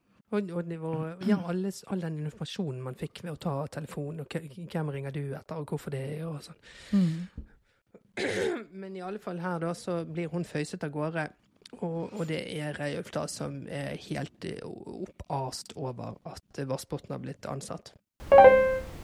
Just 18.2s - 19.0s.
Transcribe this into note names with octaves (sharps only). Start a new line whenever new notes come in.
C#5
G5
C5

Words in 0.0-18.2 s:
Og, og det var ja, alle, all den informasjonen man fikk ved å ta telefonen, og hvem ringer du etter, og hvorfor det, og sånn. Men i alle fall her da, så blir hun føyset av gårde. Og, og det er Reiulf da som er helt eh, oppast over at Vassbotn har blitt ansatt.